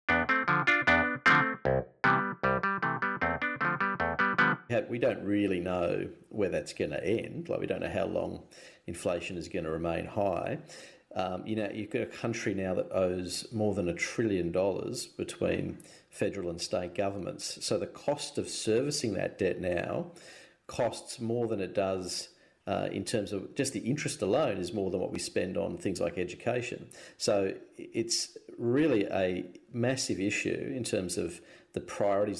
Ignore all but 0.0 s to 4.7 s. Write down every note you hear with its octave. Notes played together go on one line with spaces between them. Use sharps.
E2 B3 D4
A3 C4
D3 F3
D4 F4
E2 B3 D4
D3 F3 A3 C4
C2
C3 E3 G3 B3
C2 G3
G3
C3 E3 A3
G3 B3
E2 A3 C4
B3 D4
D3 F3 A3 C4
G3 B3
E2 A3
G3 B3
D3 F3 G3 B3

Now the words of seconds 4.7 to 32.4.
have we don't really know where that's going to end. Like we don't know how long inflation is going to remain high. Um, you know, you've got a country now that owes more than a trillion dollars between federal and state governments. So the cost of servicing that debt now costs more than it does uh, in terms of just the interest alone is more than what we spend on things like education. So it's really a massive issue in terms of the priorities